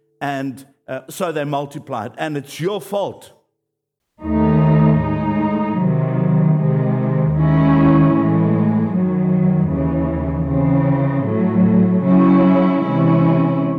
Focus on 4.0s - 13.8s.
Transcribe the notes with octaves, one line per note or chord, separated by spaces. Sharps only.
D#2 D#3 A3 D#4
A2 G#3 D#4
C3 D#3 F#3
C3 D#3 G#3
D#2 D#3 G#3 C#4 E4
A2 E3 G#3
F#2 D#3 F#3
D#2 C#3 E3
C#3 E3 C4
A2 F#3 A3
C#3 F#3 C#4 E4
C3 E3 G#3 C#4 E4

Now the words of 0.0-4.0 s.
and uh, so they multiplied. And it's your fault,